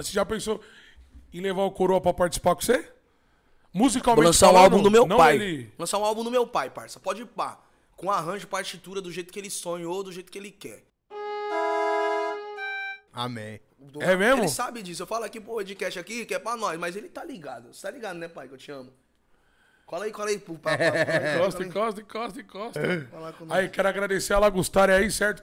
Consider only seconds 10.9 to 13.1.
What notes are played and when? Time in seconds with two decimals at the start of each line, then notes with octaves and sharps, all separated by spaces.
11.13 G#4
11.51 E4 F5
12.57 G5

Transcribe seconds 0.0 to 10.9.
Você já pensou em levar o Coroa pra participar com você? Musicalmente Vou lançar um falando, álbum do meu pai. ele- lançar um álbum do meu pai, parça. Pode ir pá. Com arranjo, partitura, do jeito que ele sonhou, do jeito que ele quer.